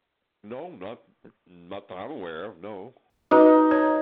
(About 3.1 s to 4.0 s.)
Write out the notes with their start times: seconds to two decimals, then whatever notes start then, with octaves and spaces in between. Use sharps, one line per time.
3.31 D#4 F#4 B4
3.71 C#5